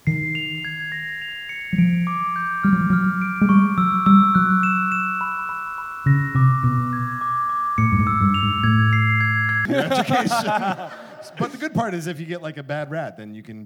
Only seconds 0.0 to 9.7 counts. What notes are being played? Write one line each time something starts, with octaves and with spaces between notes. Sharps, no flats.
D#3 C7
F7
G#6
A#6
F7
C#7
F#3
F3 D7
D6
G6
G3 F6
F#3
F3
F#3 F6
D7
G#3
G3 C#6
F#3 E6
G3 E6
F#3 F#6
E7
E7
B5
B5
B5
C#3 A#6
C3 D6
B2 A#6
G#6
D6
D6
A2 C#7
G2
G#2
E6
G2
F7
G#2
A2 G#6
C7
G#6
G#6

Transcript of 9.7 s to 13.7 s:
your education. but the good part is if you get like a bad rat, then you can